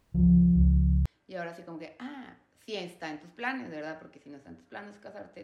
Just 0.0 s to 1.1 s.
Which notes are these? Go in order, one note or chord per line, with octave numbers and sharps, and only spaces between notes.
C#2 F3
C#2